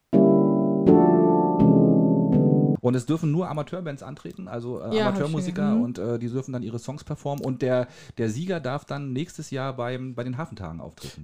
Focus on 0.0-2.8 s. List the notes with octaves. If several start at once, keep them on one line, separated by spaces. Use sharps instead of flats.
D3 G3 A#3 C#4 E4
F3 A3 D4 F#4 A4
C3 E3 G#3 C#4
D3 G3 B3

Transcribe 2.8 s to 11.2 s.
Und es dürfen nur Amateurbands antreten, also äh, Ja, Amateurmusiker mhm. und äh, die dürfen dann ihre Songs performen und der, der Sieger darf dann nächstes Jahr beim, bei den Hafentagen auftreten.